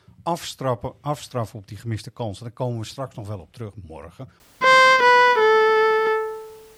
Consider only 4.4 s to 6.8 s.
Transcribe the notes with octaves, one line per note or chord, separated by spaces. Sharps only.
C5
B4
A4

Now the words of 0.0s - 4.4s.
afstraffen, afstraffen op die gemiste kansen. Daar komen we straks nog wel op terug morgen.